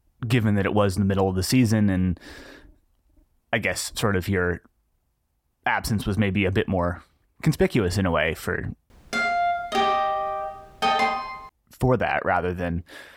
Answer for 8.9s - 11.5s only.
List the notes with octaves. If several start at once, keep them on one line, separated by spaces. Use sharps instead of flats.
F5
G4 D#5
A4 D#5 G5
C6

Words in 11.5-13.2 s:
for that rather than